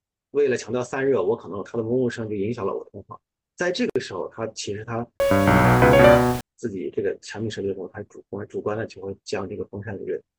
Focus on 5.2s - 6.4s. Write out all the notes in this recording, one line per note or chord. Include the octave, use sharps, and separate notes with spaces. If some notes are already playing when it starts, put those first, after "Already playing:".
Already playing: C#5
G2
B1
B2
C#2 B4
C#5
B2
D5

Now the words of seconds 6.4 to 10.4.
自己这个产品设计的时候，它主观主观的就会将这个风扇的这个